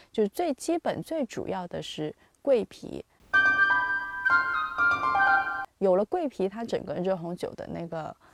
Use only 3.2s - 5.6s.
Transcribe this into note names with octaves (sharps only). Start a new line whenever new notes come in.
D6 G6
D6
G6
B5
G6
C6 F6
F6
D#6
D6 F6
D6
C6
G5
G6
G5 F6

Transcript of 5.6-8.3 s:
有了桂皮，它整个热红酒的那个